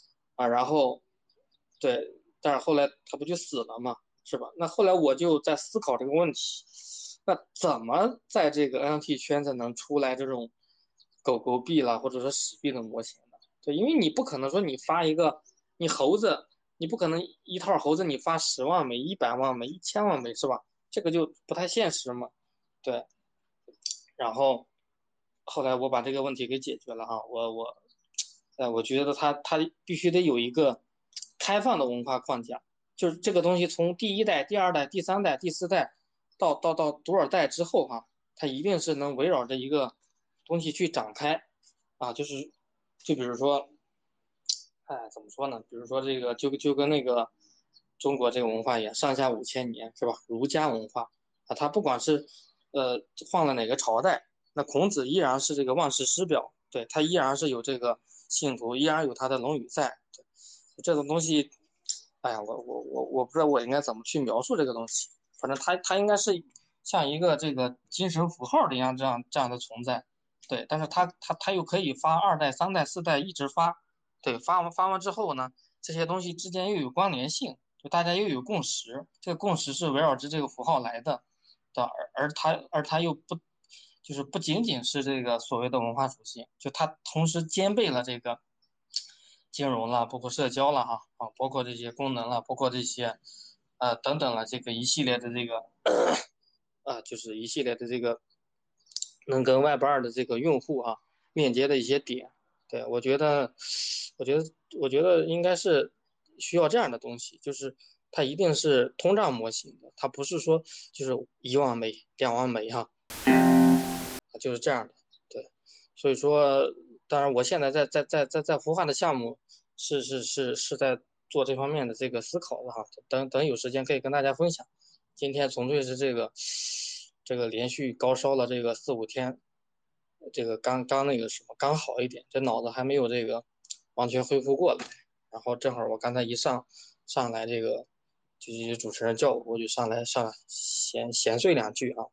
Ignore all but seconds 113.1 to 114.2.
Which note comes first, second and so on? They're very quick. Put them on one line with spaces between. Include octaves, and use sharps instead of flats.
C3 G#2 F2